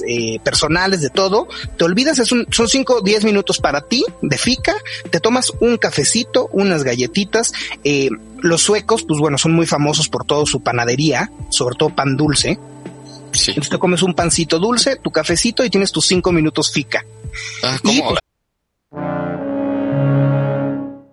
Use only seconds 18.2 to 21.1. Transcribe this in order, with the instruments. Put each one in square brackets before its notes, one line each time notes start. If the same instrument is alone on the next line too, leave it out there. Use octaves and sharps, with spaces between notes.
[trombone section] F2 D3
B1 G#2 C#4
[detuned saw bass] C#3